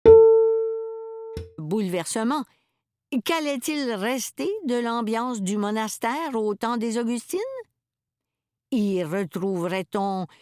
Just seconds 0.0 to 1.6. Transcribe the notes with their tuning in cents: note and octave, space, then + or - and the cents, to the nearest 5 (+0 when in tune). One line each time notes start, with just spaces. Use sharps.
A4 +30